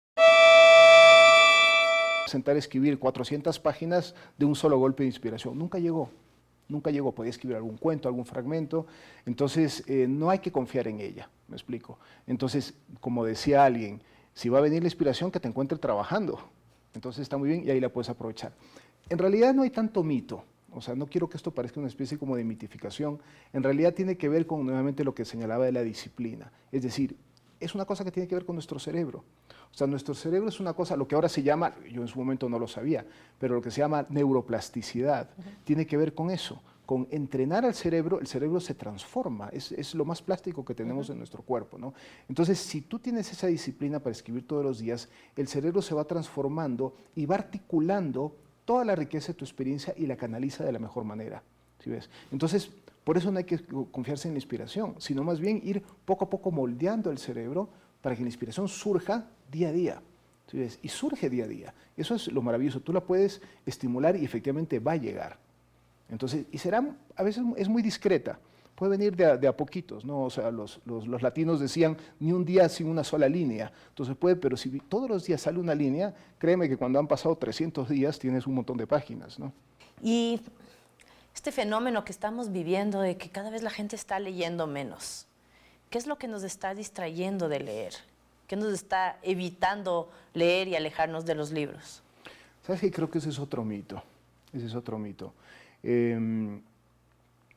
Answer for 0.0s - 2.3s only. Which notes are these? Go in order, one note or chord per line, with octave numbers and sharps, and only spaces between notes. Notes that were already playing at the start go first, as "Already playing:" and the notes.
E5 D6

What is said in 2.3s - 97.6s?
sentar a escribir 400 páginas de un solo golpe de inspiración. Nunca llegó, nunca llegó. Podía escribir algún cuento, algún fragmento. Entonces, eh, no hay que confiar en ella, me explico. Entonces, como decía alguien, si va a venir la inspiración, que te encuentre trabajando. Entonces está muy bien y ahí la puedes aprovechar. En realidad no hay tanto mito. O sea, no quiero que esto parezca una especie como de mitificación. En realidad tiene que ver con nuevamente lo que señalaba de la disciplina. Es decir, es una cosa que tiene que ver con nuestro cerebro. O sea, nuestro cerebro es una cosa, lo que ahora se llama, yo en su momento no lo sabía, pero lo que se llama neuroplasticidad, tiene que ver con eso, con entrenar al cerebro, el cerebro se transforma, es, lo más plástico que tenemos en nuestro cuerpo. ¿no? Entonces, si tú tienes esa disciplina para escribir todos los días, el cerebro se va transformando y va articulando toda la riqueza de tu experiencia y la canaliza de la mejor manera. ¿Sí ves? Entonces, por eso no hay que confiarse en la inspiración, sino más bien ir poco a poco moldeando el cerebro para que la inspiración surja día a día. Y surge día a día. Eso es lo maravilloso. Tú la puedes estimular y efectivamente va a llegar. Entonces, y será, a veces es muy discreta. Puede venir de a, poquitos, ¿no? O sea, los, los, latinos decían ni un día sin una sola línea. Entonces puede, pero si todos los días sale una línea, créeme que cuando han pasado 300 días tienes un montón de páginas, ¿no? Y este fenómeno que estamos viviendo de que cada vez la gente está leyendo menos. ¿Qué es lo que nos está distrayendo de leer? ¿Qué nos está evitando leer y alejarnos de los libros? ¿Sabes qué? Creo que ese es otro mito. Ese es otro mito. Em,